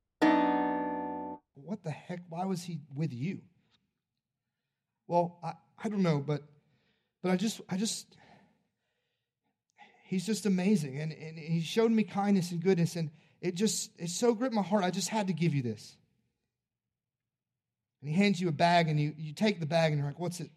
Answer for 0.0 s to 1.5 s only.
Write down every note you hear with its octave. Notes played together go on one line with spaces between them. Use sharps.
F#2 B3 D4 D#4